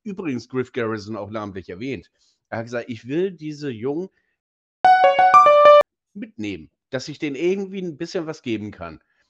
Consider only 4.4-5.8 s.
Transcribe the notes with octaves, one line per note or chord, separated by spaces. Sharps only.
F#5
C#5
F#5
D6
D5
D5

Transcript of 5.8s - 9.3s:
mitnehmen, dass ich denen irgendwie ein bisschen was geben kann.